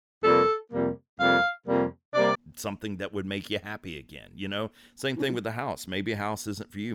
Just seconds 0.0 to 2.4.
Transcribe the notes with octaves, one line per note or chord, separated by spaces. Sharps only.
F2 C3 G3 A#3 A4
F2 C3 G3 A#3
F2 C3 G3 A#3 F5
F2 C3 G3 A#3
C3 G3 A#3 D5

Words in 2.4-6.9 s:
something that would make you happy again you know? Same thing with the house. Maybe a house isn't for you.